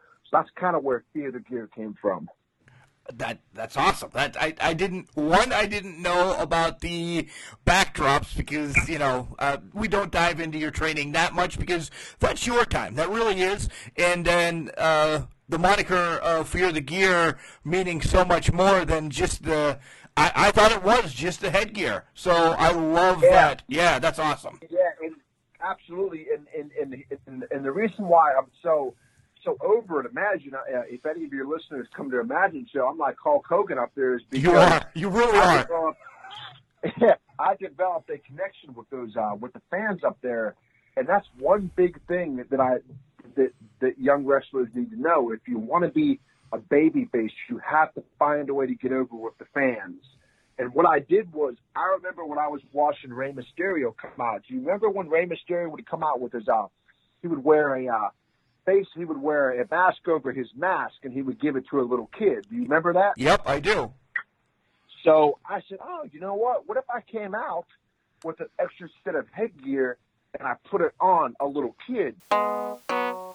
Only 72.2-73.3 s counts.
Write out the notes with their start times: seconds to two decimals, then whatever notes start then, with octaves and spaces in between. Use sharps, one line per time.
72.31 G#3 B3
72.89 F#3 B3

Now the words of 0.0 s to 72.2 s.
So that's kind of where Fear the Gear came from that that's awesome. That I, I didn't one I didn't know about the backdrops because you know uh, we don't dive into your training that much because that's your time. That really is. And then uh, the moniker of Fear the Gear meaning so much more than just the. I, I thought it was just the headgear. So I love yeah. that. Yeah, that's awesome. Yeah, and absolutely. And and, and and and the reason why I'm so so over at Imagine. Uh, if any of your listeners come to Imagine show, I'm like Hulk Hogan up there. Is because you are. You really I are. Developed, I developed a connection with those uh, with the fans up there, and that's one big thing that, that I that that young wrestlers need to know. If you want to be a baby face, you have to find a way to get over with the fans. And what I did was, I remember when I was watching Rey Mysterio come out. Do you remember when Rey Mysterio would come out with his uh, he would wear a uh, face, he would wear a mask over his mask, and he would give it to a little kid. Do you remember that? Yep, I do. So I said, "Oh, you know what? What if I came out with an extra set of headgear and I put it on a little kid?